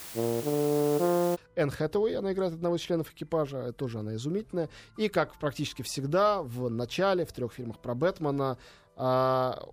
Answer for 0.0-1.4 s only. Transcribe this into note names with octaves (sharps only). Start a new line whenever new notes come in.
A#2
D3
F3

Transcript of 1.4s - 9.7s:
Энн Хэтэуэй, она играет одного из членов экипажа, тоже она изумительная. И, как практически всегда, в начале, в трех фильмах про Бэтмена, а,